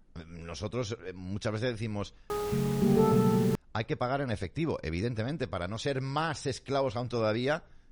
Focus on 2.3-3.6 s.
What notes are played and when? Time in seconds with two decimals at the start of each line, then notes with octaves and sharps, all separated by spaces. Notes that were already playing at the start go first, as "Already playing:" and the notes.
Already playing: G#4
2.52 C#3 F#3 A3
2.82 D3 G3 A#3 G4
2.97 A4
3.11 B2 F#3 A3 A4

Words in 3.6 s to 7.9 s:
hay que pagar en efectivo, evidentemente, para no ser más esclavos aún todavía,